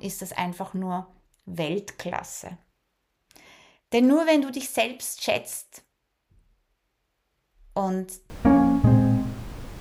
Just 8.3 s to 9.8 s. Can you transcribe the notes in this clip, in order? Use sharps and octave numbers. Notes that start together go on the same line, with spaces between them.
F3 A#3 C#4
A#2 G#3 C4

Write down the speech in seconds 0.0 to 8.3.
ist das einfach nur Weltklasse. Denn nur wenn du dich selbst schätzt, und